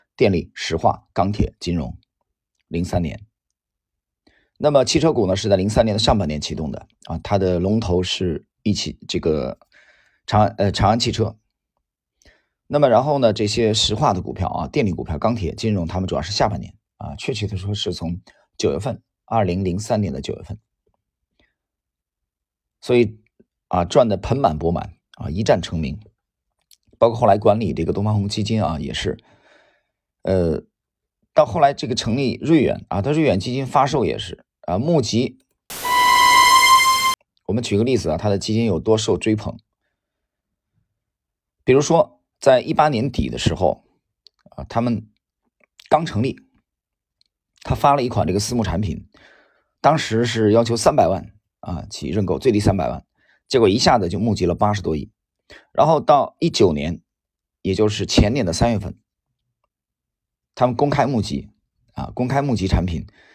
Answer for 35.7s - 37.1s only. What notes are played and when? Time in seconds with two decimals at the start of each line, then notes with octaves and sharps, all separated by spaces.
35.87 B5 C6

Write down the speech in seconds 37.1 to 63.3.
我们举个例子啊，它的基金有多受追捧。比如说，在一八年底的时候啊，他们刚成立，他发了一款这个私募产品，当时是要求三百万啊起认购，最低三百万，结果一下子就募集了八十多亿。然后到一九年，也就是前年的三月份，他们公开募集。啊，公开募集产品